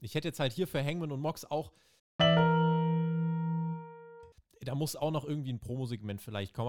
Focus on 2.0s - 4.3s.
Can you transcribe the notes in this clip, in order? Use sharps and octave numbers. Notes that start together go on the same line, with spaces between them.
E3 D5 E5 F#7
A#4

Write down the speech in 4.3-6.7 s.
da muss auch noch irgendwie ein Promosegment vielleicht kommen.